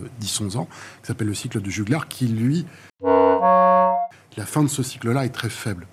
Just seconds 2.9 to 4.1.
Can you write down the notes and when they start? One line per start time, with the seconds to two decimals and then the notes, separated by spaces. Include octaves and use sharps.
3.03 F#2 B4
3.40 F#3 F5